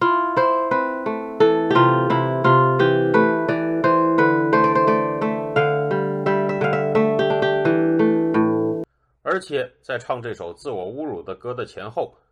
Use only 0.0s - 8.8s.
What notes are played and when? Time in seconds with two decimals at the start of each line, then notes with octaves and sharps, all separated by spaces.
0.01 E4 F4
0.36 E4 C5
0.71 C4 B4
1.06 A3
1.40 E3 A4
1.70 C3 F4 G4
2.10 C3 E4
2.44 C3 F4
2.79 E3 G4
3.14 A3 B4
3.48 E3 D5
3.84 E3 C5
4.18 D3 B4
4.53 A3 C5
4.64 D5
4.75 C5
4.87 A3 D5
5.21 A3 E5
5.56 D3 F5
5.91 G3
6.26 G3 E5
6.49 E5
6.61 D3 F5
6.73 E5
6.95 A3 E5
7.19 G4
7.30 D4
7.42 G4
7.65 E3
7.99 A3
8.34 A2